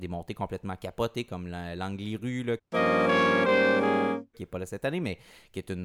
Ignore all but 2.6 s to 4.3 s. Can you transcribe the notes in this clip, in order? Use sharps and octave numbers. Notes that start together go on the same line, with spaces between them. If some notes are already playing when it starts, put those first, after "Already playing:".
G2 F3 A#3 C#4 D#5
C#5
G#2 G3 A#3 C#4 C5
G#4